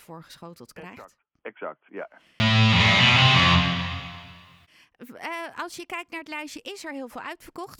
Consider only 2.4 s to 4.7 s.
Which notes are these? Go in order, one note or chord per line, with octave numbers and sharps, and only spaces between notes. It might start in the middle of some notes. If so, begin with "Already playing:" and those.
Already playing: A2
F2
G2
B2
C3
F2